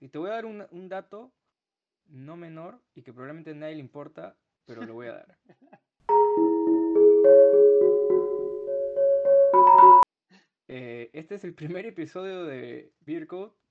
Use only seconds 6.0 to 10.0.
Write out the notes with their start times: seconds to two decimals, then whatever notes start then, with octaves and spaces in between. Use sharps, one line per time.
6.09 G#4 A#5
6.37 E4
6.67 E4
6.95 G#4
7.24 C#5
7.53 G#4
7.81 F#4
8.10 F#4
8.39 F#4
8.67 C#5
8.96 C#5
9.25 C#5
9.53 F#4 B5
9.67 A#5
9.78 F#4 B5